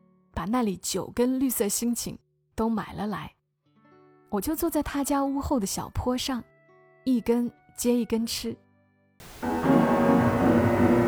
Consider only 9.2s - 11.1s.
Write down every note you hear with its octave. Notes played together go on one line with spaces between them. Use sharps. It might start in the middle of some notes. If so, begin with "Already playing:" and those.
E2
C3 D#3 F#3 A#3
E2
C3 D#3 F#3 A#3
B1
A#2 G3 B3
B1
A#2 G3 B3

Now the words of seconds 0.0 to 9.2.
把那里九根绿色心情都买了来。我就坐在他家屋后的小坡上，一根接一根吃。